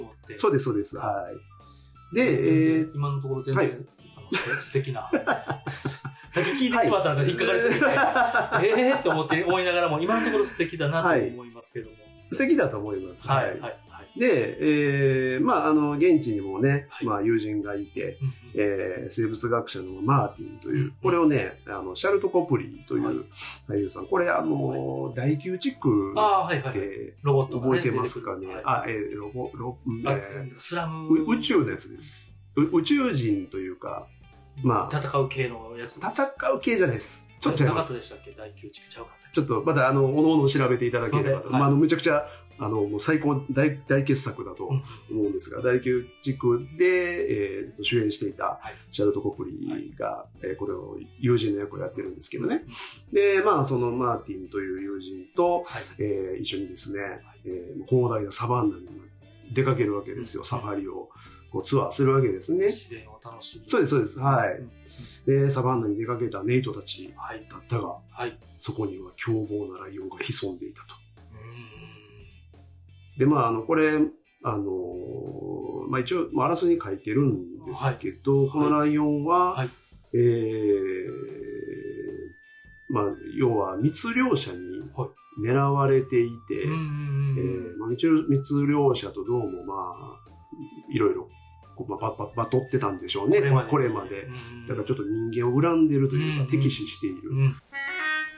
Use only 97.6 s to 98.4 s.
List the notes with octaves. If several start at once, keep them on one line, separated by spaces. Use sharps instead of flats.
C#4
F#4
D#4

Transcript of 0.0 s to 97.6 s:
母を持って。そうです、そうです。はい。で、全え然今のところ全はい素敵な。さっき聞いてしまったのが引っかかりすぎて、ええー？って思って思いながらも、今のところ素敵だなと思いますけども。ー、素敵だと思います。はい、はい、はい。で、えー、まあ、あの、現地にもね、はいまあ、友人がいて、うんうんえー、生物学者のマーティンという、うんこれをね、あの、シャルト・コプリーといはいう俳優さん、これ、あの、大宮地区ああ、はい、はい。ってロボットがね覚えてますかね。あ、えー、ロボ、ロ、うんはいえあスラムーう宇宙のやつです。う宇宙人というか、まあ、戦う系のやつ。戦う系じゃないです。ちょっと違います。たでしたっけ？大宮地区ちゃうかったっちょっと、また、あの、おのおの調べていただければと。まあ、あの、めちゃくちゃ、あの、もう最高、大、大傑作だとうん思うんですが、大宮地区で、えー主演していたはい、シャルト・コプリーが、えーこれを友人の役をやってるんですけどね。で、まあ、そのマーティンという友人と、はい。えー一緒にですね、えー広大なサバンナに出かけるわけですよ、うんサファリをこうツアーするわけですね。自然を楽しみ。そうです、そうです。はい。うんで、サバンナに出かけたネイトたちはい。だったが、はい。そこには凶暴なライオンが潜んでいたと。で、まあ、あの、これ、あのーまあ一応、まあ、あらすに書いてるんですけど、このライオンは、はいえー、まあ、要は密漁者にはい狙われていて、うんうんうんえうんーまあ、密漁者とどうもまあ、いろいろ、こうまあ、バババトってたんでしょうね。これまで。うん。だからちょっと人間を恨んでるというか、うん。敵視している。